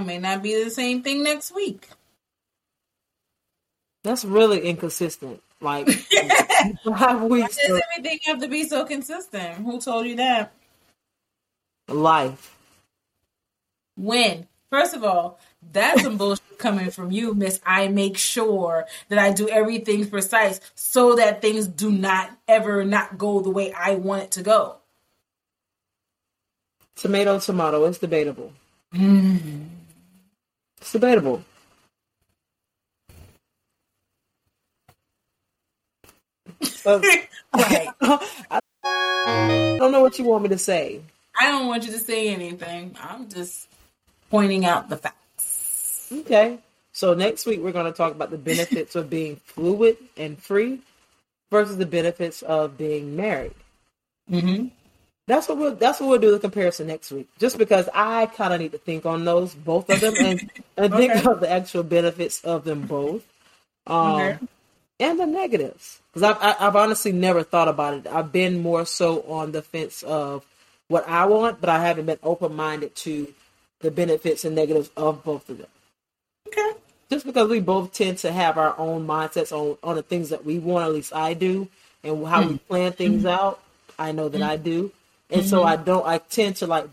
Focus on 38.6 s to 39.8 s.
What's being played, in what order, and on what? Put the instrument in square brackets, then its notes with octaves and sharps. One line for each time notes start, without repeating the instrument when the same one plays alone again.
[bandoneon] F#4 C#5 [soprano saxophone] G#5
[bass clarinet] A2 [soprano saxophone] A#3
[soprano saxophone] D#5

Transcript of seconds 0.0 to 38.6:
May not be the same thing next week. That's really inconsistent. Like five weeks. Why does everything have to be so consistent? Who told you that? Life. When? First of all, that's some bullshit coming from you, Miss. I make sure that I do everything precise so that things do not ever not go the way I want it to go. Tomato, tomato. It's debatable. Mm. It's debatable. right. I